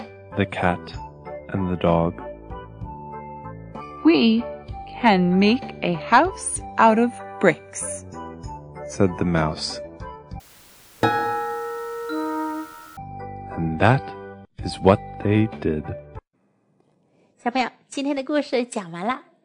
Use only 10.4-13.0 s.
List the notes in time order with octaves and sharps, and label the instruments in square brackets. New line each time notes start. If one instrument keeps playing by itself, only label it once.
[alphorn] A#4 [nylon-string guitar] G#5 [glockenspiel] E6 F#6 A#6
[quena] D#4 [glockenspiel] F6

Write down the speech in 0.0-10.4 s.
the cat, and the dog. We can make a house out of bricks. said the mouse.